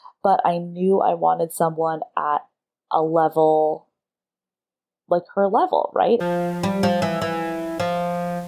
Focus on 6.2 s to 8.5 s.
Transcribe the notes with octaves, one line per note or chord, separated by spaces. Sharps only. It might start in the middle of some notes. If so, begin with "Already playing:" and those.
Already playing: F3
G3
F3
E3
E3
F3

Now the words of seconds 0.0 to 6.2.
but I knew I wanted someone at a level like her level, right?